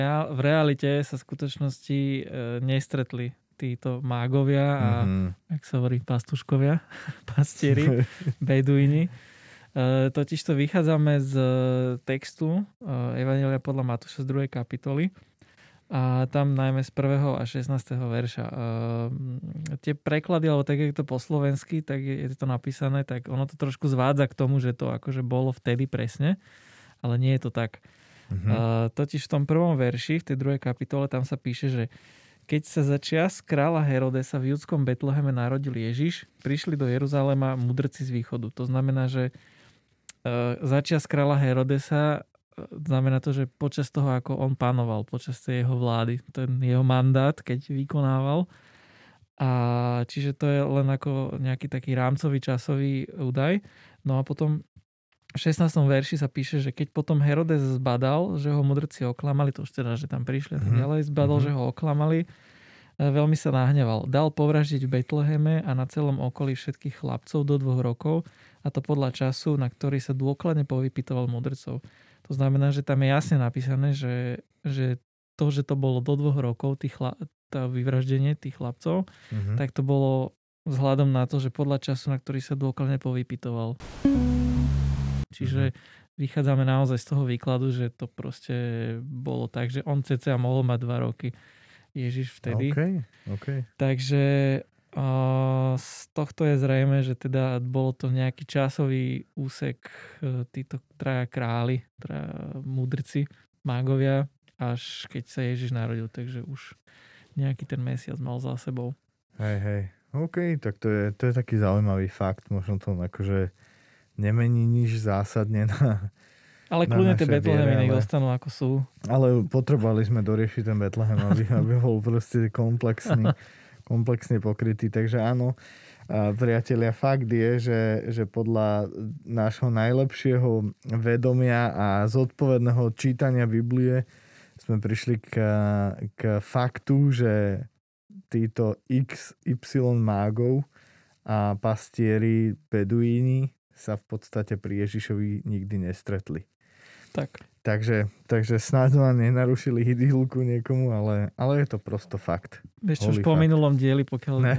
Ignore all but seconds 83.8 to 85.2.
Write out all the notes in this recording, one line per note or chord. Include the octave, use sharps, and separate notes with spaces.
C#4
C#2 B3
C#2
C#2